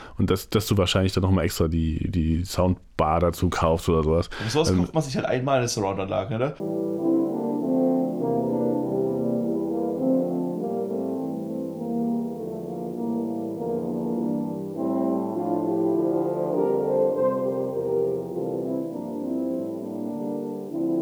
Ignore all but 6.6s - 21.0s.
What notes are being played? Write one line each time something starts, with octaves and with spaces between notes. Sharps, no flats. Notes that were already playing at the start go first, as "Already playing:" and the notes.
Already playing: A2 E3 G3
D2 D3 G3 C4 E4
A#3 D4
D2 D3 F3 A3 C4
E2 C3 E3 A#3
A#3 D4
E2 C3 E3 G3
A#3
E2 E3 G3
A#3
F2 D3 F3 A3 C4
A3 C4
A2 G3 A#3
A3 C4
G2 E3 G3
A3 C4
E2 E3 G3 A#3
E2 D3 F3 A3
A#3
A2 E3 G3 A#3
A#3
E2 D3 F3 A#3
A#3 D4
G2 E3 G3
A2 G3 C4 E4
A2 F3 D4 F4
E4 G4
D2 D3 F3
F2 D3 G3 G4 A#4
A4 C5
F2 C3 G3 A4 C5
G4 A#4
E2 C3 F3 G4 A#4
D2 C3 E3 G3 F4 A4
C4 E4
G2 F3 A#3 D4
C4 E4
A2 G3
A#3 D4
D2 D3 G3
D2 D3 F3 C4 E4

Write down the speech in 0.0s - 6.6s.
und dass, dass du wahrscheinlich dann nochmal extra die, die Soundbar dazu kaufst oder sowas. Aber sowas ähm, kauft man sich halt einmal eine Surround-Anlage, ne?